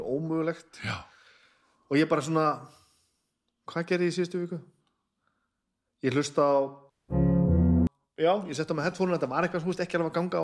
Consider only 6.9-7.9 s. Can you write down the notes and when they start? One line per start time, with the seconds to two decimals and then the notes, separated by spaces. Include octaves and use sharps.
7.10 C#2 C#3 F3
7.43 E2 F3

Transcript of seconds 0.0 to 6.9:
ómögulegt já, og ég bara svona hvað gerði ég í síðustu viku? Ég hlusta á